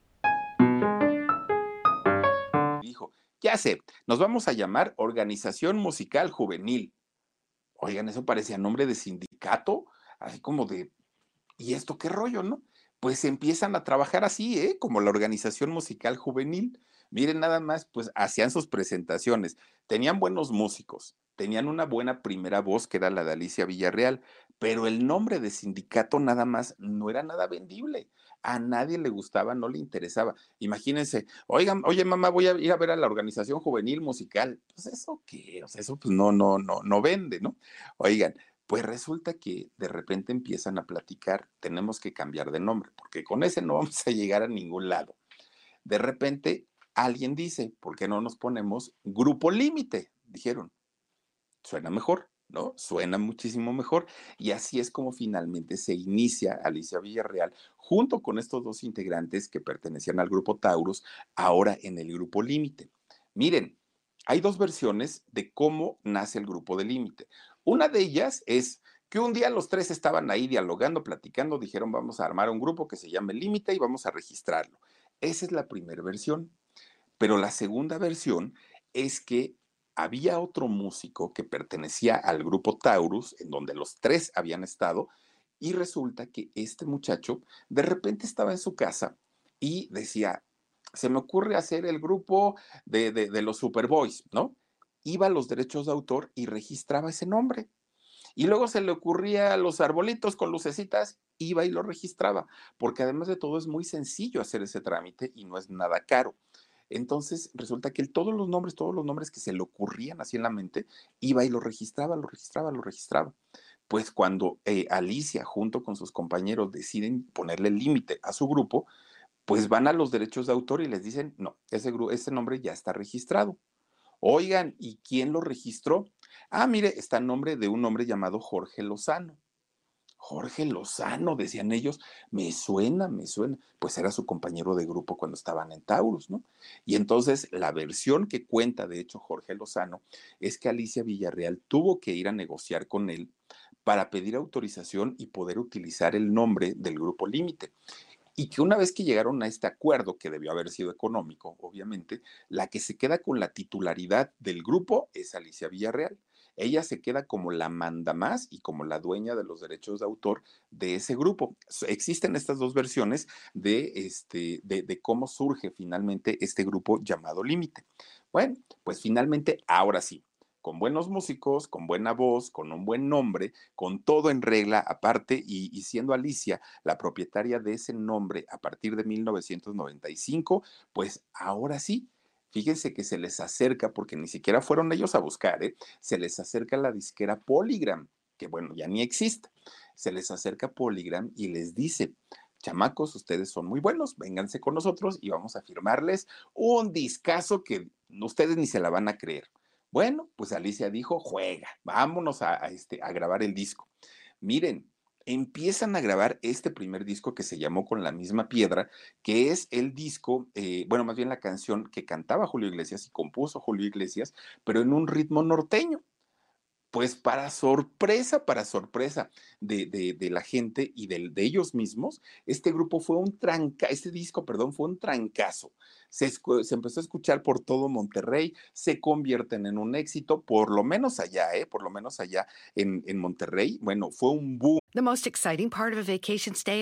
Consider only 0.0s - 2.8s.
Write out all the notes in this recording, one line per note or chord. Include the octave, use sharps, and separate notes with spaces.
G#5
B2
G#3
D4
E6
G#4
D#6
G2
C#5
D3